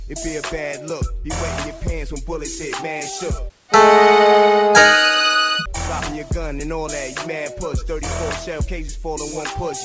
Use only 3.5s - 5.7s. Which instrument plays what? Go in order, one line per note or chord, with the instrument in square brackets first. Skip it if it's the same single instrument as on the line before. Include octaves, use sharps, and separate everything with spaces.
[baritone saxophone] G#3 [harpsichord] A3 [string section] D#5 F#5
[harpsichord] D#4 A#4 G#5 [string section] D#6 F#6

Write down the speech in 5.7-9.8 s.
Dropping your gun and all that, you mad push. 34 shell cases fall in one push.